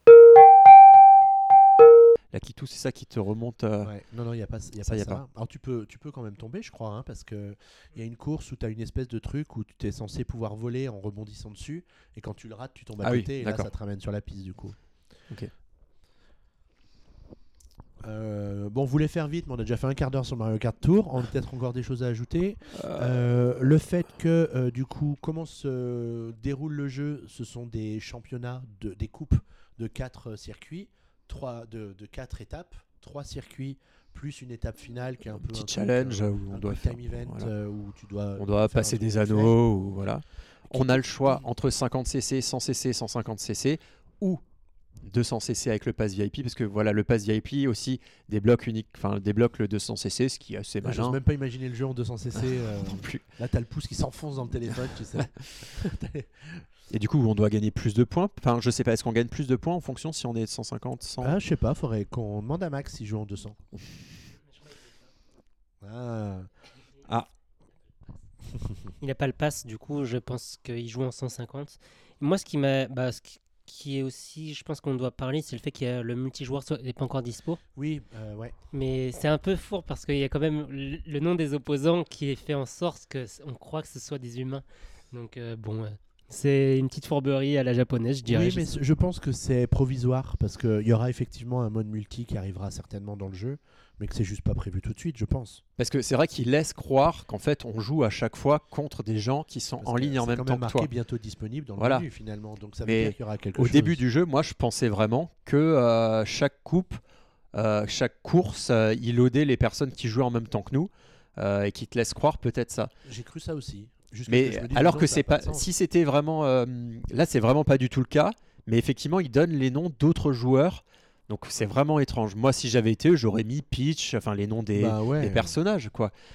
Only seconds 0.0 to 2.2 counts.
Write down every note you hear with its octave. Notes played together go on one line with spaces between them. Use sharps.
A#4
G5
G5
G5
G5
G5
A#4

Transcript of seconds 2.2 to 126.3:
la Kitou, c'est ça qui te remonte. euh, Ouais, non, non, il n'y a pas, y a Ça, pas y a ça. pas. Alors tu peux, tu peux quand même tomber, je crois, hein, parce qu'il y a une course où tu as une espèce de truc où tu es censé pouvoir voler en rebondissant dessus, et quand tu le rates, tu tombes à Ah oui, côté, et là, ça te ramène sur la piste du coup. Euh, bon, on voulait faire vite, mais on a déjà fait un quart d'heure sur Mario Kart Tour. On a peut-être encore des choses à ajouter. Euh, le fait que, euh, du coup, comment se déroule le jeu Ce sont des championnats, de, des coupes de 4 circuits, trois, de, de 4 étapes, 3 circuits, plus une étape finale qui est un, un peu petit un challenge euh, où on un doit quick faire. time event voilà. euh, où tu dois, On doit passer des anneaux ou voilà. On a le choix entre 50 cc, 100 cc, 150 cc ou 200 cc avec le pass VIP parce que voilà le pass VIP aussi débloque unique, enfin débloque le 200 cc, ce qui est assez malin. même pas imaginer le jeu en 200cc. euh, Non plus. là, t'as le pouce qui s'enfonce dans le téléphone, tu sais. Et du coup, on doit gagner plus de points. Enfin, je sais pas, est-ce qu'on gagne plus de points en fonction si on est 150, 100 Ah, je sais pas, faudrait qu'on demande à Max s'il joue en 200. Ah. Il n'a pas le pass, du coup, je pense qu'il joue en 150. Moi, ce qui m'a. Bah, qui- est aussi, je pense qu'on doit parler, c'est le fait que le multijoueur n'est pas encore dispo. Oui, euh, ouais. Mais c'est un peu fourbe parce qu'il y a quand même le, le nom des opposants qui est fait en sorte que c- on croit que ce soit des humains. Donc euh, bon, euh, c'est une petite fourberie à la japonaise, je dirais. Oui, mais je pense que c'est provisoire parce qu'il y aura effectivement un mode multi qui arrivera certainement dans le jeu, mais que c'est juste pas prévu tout de suite, je pense. Parce que c'est vrai qu'il laisse croire qu'en fait, on joue à chaque fois contre des gens qui sont Parce en ligne en même quand temps même que toi. bientôt disponible dans le Voilà. menu finalement, donc ça veut Mais dire qu'il y aura quelque Au chose. début du jeu, moi, je pensais vraiment que euh, chaque coupe, euh, chaque course, euh, il loadait les personnes qui jouaient en même temps que nous euh, et qui te laissent croire peut-être ça. J'ai cru ça aussi. Que Mais alors que c'est pas, si c'était vraiment, euh, là, c'est vraiment pas du tout le cas. Mais effectivement, il donne les noms d'autres joueurs. Donc c'est vraiment étrange. Moi, si j'avais été, eux, j'aurais mis Peach, enfin les noms des, Bah ouais. des personnages, quoi.